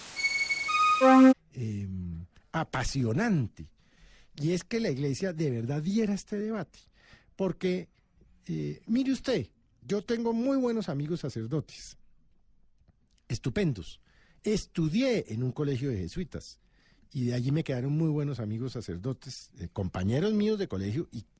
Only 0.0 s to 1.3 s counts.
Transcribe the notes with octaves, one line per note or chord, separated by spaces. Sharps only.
C#7
D#6
C4